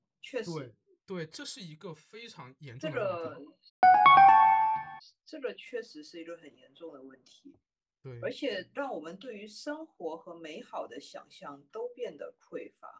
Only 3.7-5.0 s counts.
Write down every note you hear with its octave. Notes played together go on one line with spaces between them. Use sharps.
F#5
G#5
C#6
G5
A5